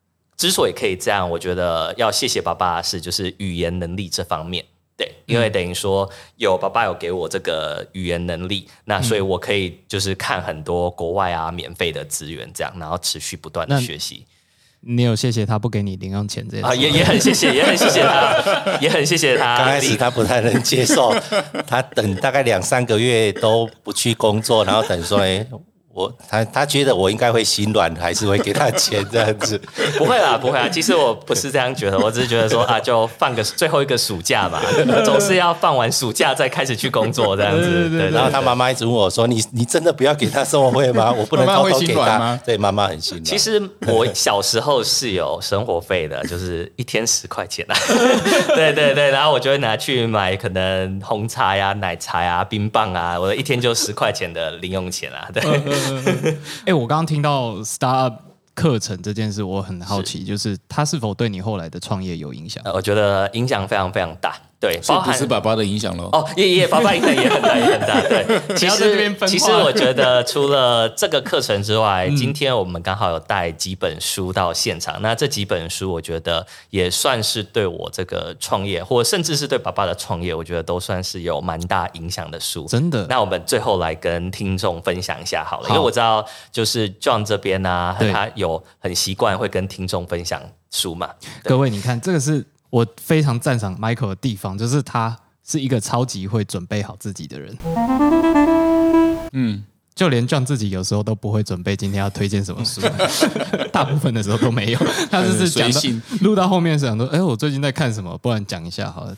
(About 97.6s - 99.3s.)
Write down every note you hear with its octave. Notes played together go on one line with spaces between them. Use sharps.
E3
A#3
C4
D4
E4
E4
D4
E4
E4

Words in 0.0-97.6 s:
之所以可以这样，我觉得要谢谢爸爸是就是语言能力这方面，对，因为等于说有爸爸有给我这个语言能力，那所以我可以就是看很多国外啊免费的资源，这样然后持续不断的学习你有谢谢他不给你零用钱这些啊，也也很谢谢，也很谢谢他， 也很谢谢他。刚开始他不太能接受，他等大概两三个月都不去工作，然后等说，哎，我他他觉得我应该会心软，还是会给他钱这样子。不会啦，不会啊。其实我不是这样觉得，我只是觉得说啊，就放个最后一个暑假嘛，总是要放完暑假再开始去工作这样子。对，然后他妈妈一直问我说：“你你真的不要给他生活费吗？我不能偷偷给他吗。”对，妈妈很心软。其实我小时候是有生活费的，就是一天十块钱啊。对对对，然后我就会拿去买可能红茶呀、奶茶呀、冰棒啊，我的一天就十块钱的零用钱啊。对，哎、我刚刚听到 startup 课程这件事，我很好奇，就是它是否对你后来的创业有影响？呃我觉得影响非常非常大。对，所以包含不是爸爸的影响喽。哦，也也爸爸影响也很大，也很大。对，其实其实我觉得除了这个课程之外，今天我们刚好有带几本书到现场。那这几本书，我觉得也算是对我这个创业，或甚至是对爸爸的创业，我觉得都算是有蛮大影响的书。真的？那我们最后来跟听众分享一下好了，好因为我知道就是 John 这边呢、对他有很习惯会跟听众分享 书嘛。各位，你看，这个是我非常赞赏 Michael 的地方，就是他是一个超级会准备好自己的人。